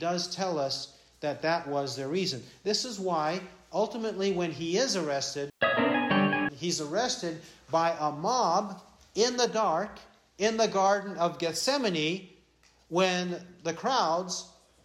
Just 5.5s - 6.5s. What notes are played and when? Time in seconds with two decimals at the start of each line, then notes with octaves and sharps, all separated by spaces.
5.62 C#5 E5 D#6
5.77 B3 C4 D4 A#4
5.94 G#5
6.10 D3 G3 C#5 G5
6.33 D3 G#5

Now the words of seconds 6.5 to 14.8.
he's arrested by a mob in the dark in the Garden of Gethsemane when the crowds